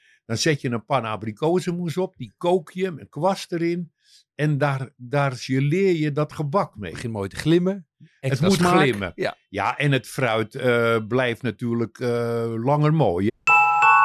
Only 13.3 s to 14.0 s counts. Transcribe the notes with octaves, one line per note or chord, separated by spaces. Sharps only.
G#5 B5 E6 E7
A5 C#6 F#6 E7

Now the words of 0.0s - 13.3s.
Dan zet je een pan abrikozenmoes op, die kook je met kwast erin. En daar, daar geleer je dat gebak mee. Het begint mooi te glimmen. Het moet smaak. glimmen. Ja. Ja, en het fruit eh, blijft natuurlijk eh, langer mooi.